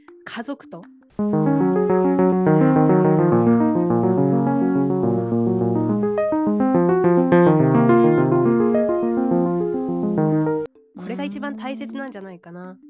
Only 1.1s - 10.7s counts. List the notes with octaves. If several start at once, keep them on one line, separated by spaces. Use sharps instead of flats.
G#3
D#3
C#4
F#3
G#4
F#3
C#4
F#3
F#3
D#3
C4
D#3
F#3
D#3
F3
A#2
A#3
D#4
F3
A#2
F#3
C#3
A#3
C#4
F#3
C#3
F#3
A#2
A#3
A#2
F#3
A#2
D#4
G#3
G#4
D#5
D#4
G#3
C4
F3
F#4
F3
C4
F3
D#3
C3
A#3
F4
D#3
C3
F4
A#3
G#4
D#5
F4
A#3
C4
F3
F4
G#4
C4
F3
G#3
D#3
D#4
A#4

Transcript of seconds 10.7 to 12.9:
これが一番大切なんじゃないかな。